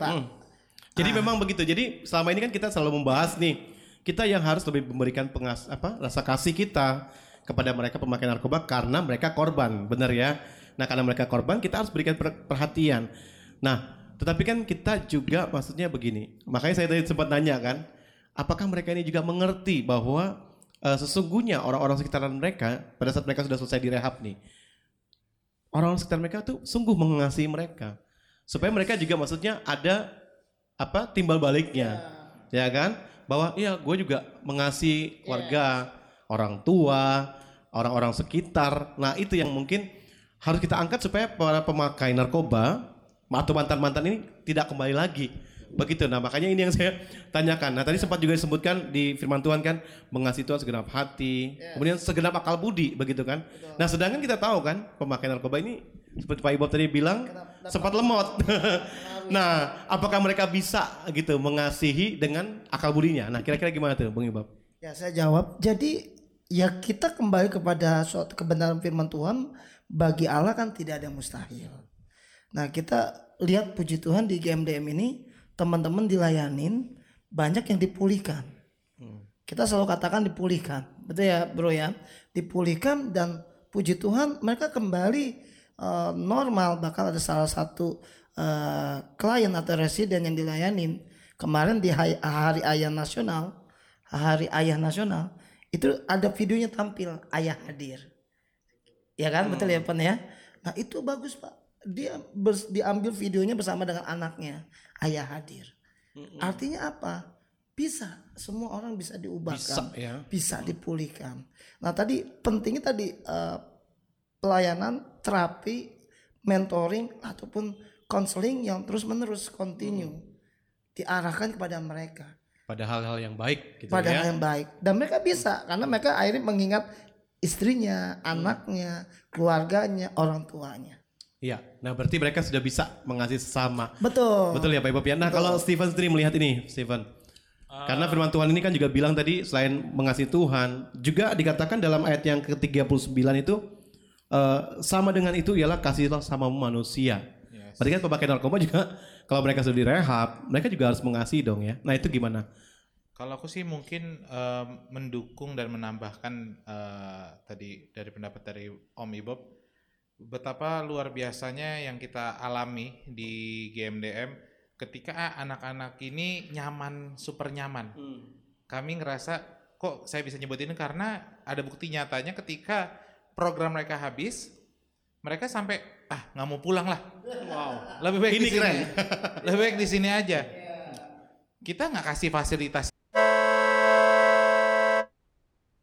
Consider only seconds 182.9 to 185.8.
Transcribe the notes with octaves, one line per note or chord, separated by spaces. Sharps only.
A3 C5 C#5 E5 B5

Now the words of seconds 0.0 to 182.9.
Pak. Jadi memang begitu. Jadi selama ini kan kita selalu membahas nih, kita yang harus lebih memberikan pengas apa rasa kasih kita kepada mereka pemakai narkoba karena mereka korban, benar ya. Nah karena mereka korban, kita harus berikan per- perhatian. Nah, tetapi kan kita juga maksudnya begini. Makanya saya tadi sempat nanya kan, apakah mereka ini juga mengerti bahwa eh, sesungguhnya orang-orang sekitaran mereka pada saat mereka sudah selesai direhab nih, orang-orang sekitar mereka tuh sungguh mengasihi mereka supaya mereka juga maksudnya ada apa timbal baliknya. Ya kan? Bahwa iya gue juga mengasihi warga orang tua orang-orang sekitar. Nah itu yang mungkin harus kita angkat supaya para pemakai narkoba atau mantan-mantan ini tidak kembali lagi begitu. Nah makanya ini yang saya tanyakan. Nah tadi sempat juga disebutkan di firman Tuhan kan mengasihi Tuhan segenap hati kemudian segenap akal budi begitu kan? Nah sedangkan kita tahu kan pemakai narkoba ini seperti Pak Ibob tadi bilang sempat lemot. nah apakah mereka bisa gitu mengasihi dengan akal budinya? Nah kira-kira gimana tuh Bung Ibob? Ya saya jawab. Jadi ya kita kembali kepada suatu kebenaran firman Tuhan bagi Allah kan tidak ada yang mustahil. Nah kita lihat puji Tuhan di GMDM ini teman-teman dilayanin banyak yang dipulihkan. kita selalu katakan dipulihkan. Betul ya, Bro ya? Dipulihkan dan puji Tuhan mereka kembali uh, normal bakal ada salah satu uh, klien atau residen yang dilayanin kemarin di hari, hari ayah nasional hari ayah nasional itu ada videonya tampil ayah hadir ya kan hmm. betul ya Pan ya nah itu bagus Pak dia bers, diambil videonya bersama dengan anaknya ayah hadir hmm. artinya apa bisa semua orang bisa diubahkan bisa, ya. bisa dipulihkan nah tadi pentingnya tadi uh, pelayanan terapi mentoring ataupun konseling yang terus menerus continue hmm. diarahkan kepada mereka pada hal-hal yang baik gitu pada ya. hal yang baik dan mereka bisa karena mereka akhirnya mengingat istrinya, anaknya, keluarganya, orang tuanya. Iya, nah berarti mereka sudah bisa mengasihi sesama. Betul. Betul ya Pak Ibu. Nah Betul. kalau Stephen sendiri melihat ini, Stephen. Uh, Karena firman Tuhan ini kan juga bilang tadi selain mengasihi Tuhan, juga dikatakan dalam ayat yang ke-39 itu uh, sama dengan itu ialah kasihlah sama manusia. Yes. Berarti kan pemakai narkoba juga kalau mereka sudah direhab, mereka juga harus mengasihi dong ya. Nah itu gimana? Kalau aku sih mungkin uh, mendukung dan menambahkan uh, tadi dari pendapat dari Om Ibob betapa luar biasanya yang kita alami di GMDM ketika anak-anak ini nyaman super nyaman. Hmm. Kami ngerasa kok saya bisa nyebut ini karena ada bukti nyatanya ketika program mereka habis mereka sampai ah nggak mau pulang lah. Wow. Lebih baik Ini di sini. keren. Lebih baik di sini aja kita nggak kasih fasilitas